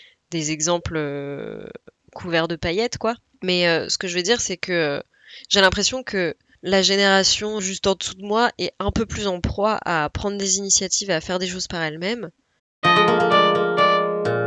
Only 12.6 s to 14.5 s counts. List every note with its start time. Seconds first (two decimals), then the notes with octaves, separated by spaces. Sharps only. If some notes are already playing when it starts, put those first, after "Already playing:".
12.84 F3 D#5
12.96 G#3
13.08 A#3
13.20 A#3
13.31 G#3 D5
13.55 A#3
13.78 G#3 D5
14.25 A#2